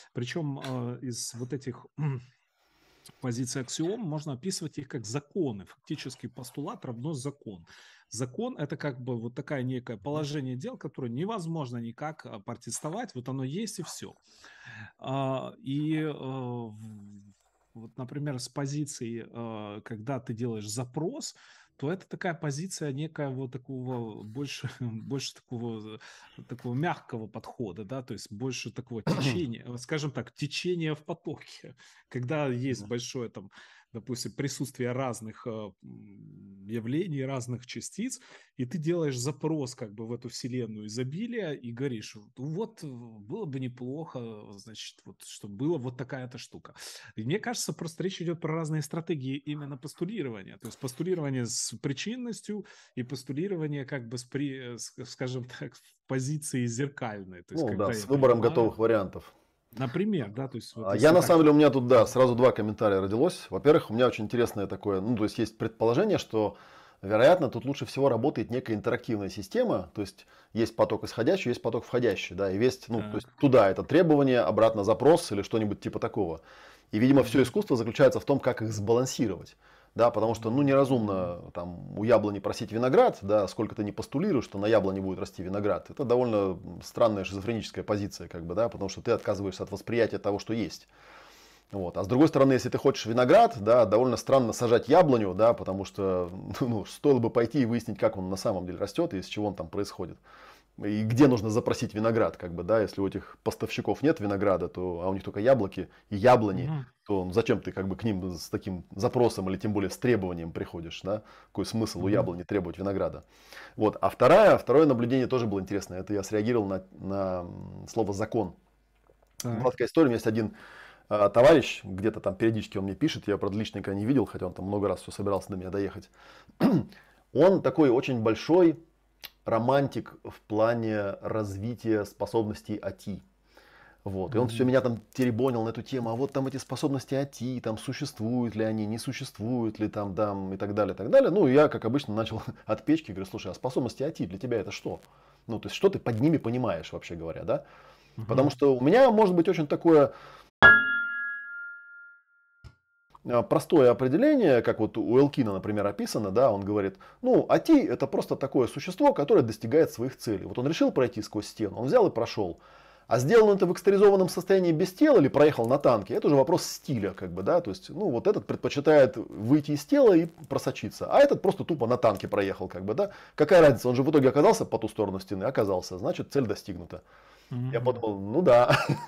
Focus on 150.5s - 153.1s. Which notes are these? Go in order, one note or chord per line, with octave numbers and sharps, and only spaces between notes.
F6 G#6